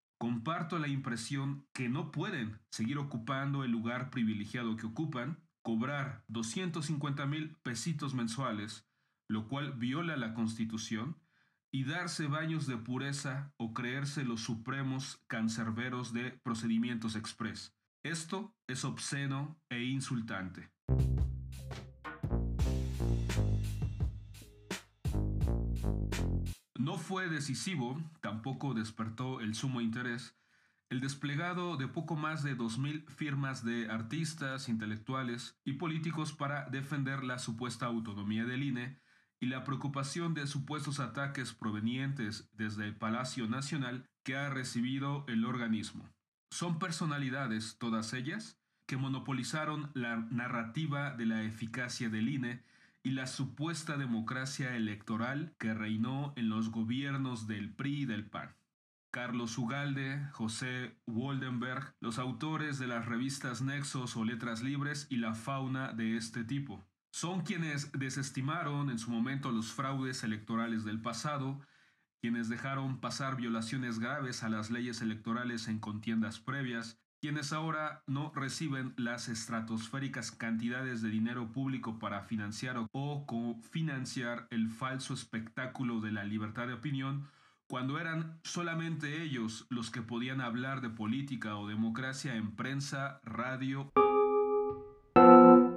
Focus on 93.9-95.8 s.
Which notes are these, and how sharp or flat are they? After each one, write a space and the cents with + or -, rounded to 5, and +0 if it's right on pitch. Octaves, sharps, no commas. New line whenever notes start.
C4 +0 G#4 +0 D6 +0
F3 +0 B3 +0 E6 +0